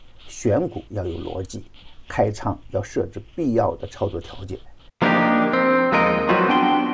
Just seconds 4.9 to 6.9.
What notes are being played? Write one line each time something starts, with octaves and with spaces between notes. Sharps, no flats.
F3 A#3 B3 D4 D#4 G4
C4
D#2 F3 G#3 D#4 A#4 D#5
F#3 G3 B3 C4 F4 F#4
B3 D4 G5 C6